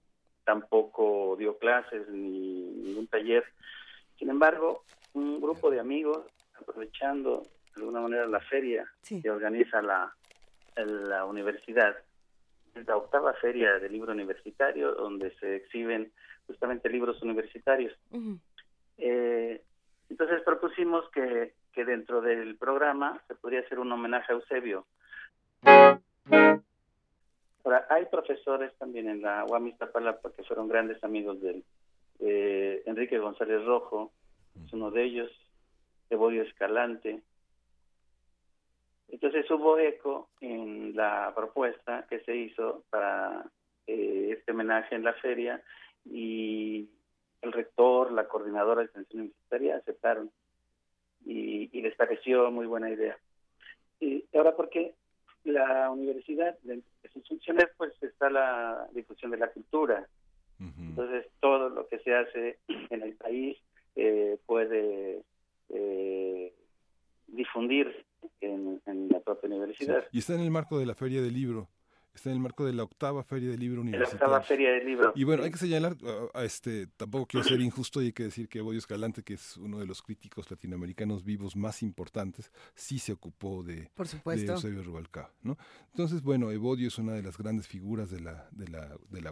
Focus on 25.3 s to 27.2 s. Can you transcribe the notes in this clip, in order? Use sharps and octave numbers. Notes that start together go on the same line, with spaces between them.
B2 F#3 C#4 G#4
C#3 G#3 D#4 A#4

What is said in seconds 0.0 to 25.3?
tampoco dio clases ni ningún taller. Sin embargo, un grupo de amigos, aprovechando de alguna manera la feria que organiza la, la universidad, la octava feria del libro universitario, donde se exhiben justamente libros universitarios. eh, entonces propusimos que, que dentro del programa se podría hacer un homenaje a Eusebio.